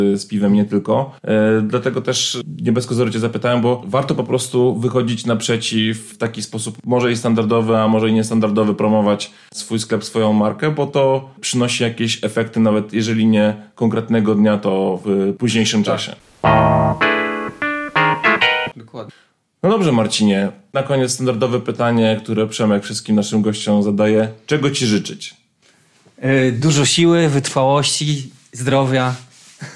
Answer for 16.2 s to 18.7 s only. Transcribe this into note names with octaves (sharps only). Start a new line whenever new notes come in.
D#2 A2 D#3 D#5
A3 D4 E4 G#4 B4
D4
D#3 D4 G#4 A#4 C5
G#3 A3 E4 F4 E5
A#4 B4 D#5 F#5 G5 A#5